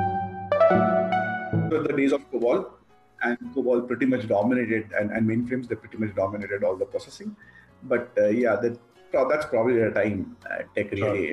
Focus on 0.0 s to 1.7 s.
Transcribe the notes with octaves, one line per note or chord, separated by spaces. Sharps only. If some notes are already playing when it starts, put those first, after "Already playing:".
Already playing: G2 F#3 G5
D5
E5
A2 F#3 F#5
F#5
A2 E3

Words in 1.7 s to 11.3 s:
were the days of COBOL, and COBOL pretty much dominated, and, and mainframes they pretty much dominated all the processing. But uh, yeah, that that's probably the time uh, tech really sure.